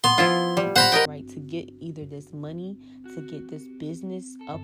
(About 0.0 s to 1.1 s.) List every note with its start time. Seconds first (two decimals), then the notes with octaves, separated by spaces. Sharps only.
0.04 B3 C6
0.18 F3 E4 F4
0.57 G3
0.76 C5 F#5 A#5 B5
0.92 A#4 D#5 G5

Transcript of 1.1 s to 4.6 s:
right, to get either this money, to get this business up